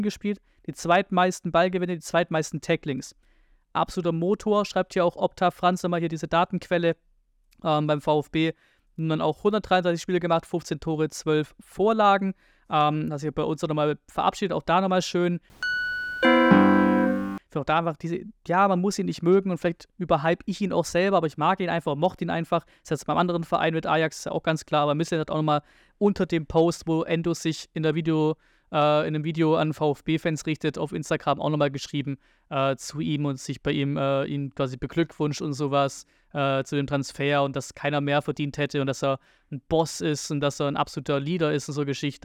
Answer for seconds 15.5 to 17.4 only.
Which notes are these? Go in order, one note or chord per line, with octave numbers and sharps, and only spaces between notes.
F#6
B3 E4 C5
G2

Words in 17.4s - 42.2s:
Für auch da einfach diese, ja, man muss ihn nicht mögen und vielleicht überhype ich ihn auch selber, aber ich mag ihn einfach, mochte ihn einfach. Das ist jetzt beim anderen Verein mit Ajax ist ja auch ganz klar, aber Missler hat auch nochmal unter dem Post, wo Endo sich in der Video, äh, in einem Video an VfB-Fans richtet, auf Instagram auch nochmal geschrieben äh, zu ihm und sich bei ihm äh, ihn quasi beglückwünscht und sowas äh, zu dem Transfer und dass keiner mehr verdient hätte und dass er ein Boss ist und dass er ein absoluter Leader ist und so Geschichten.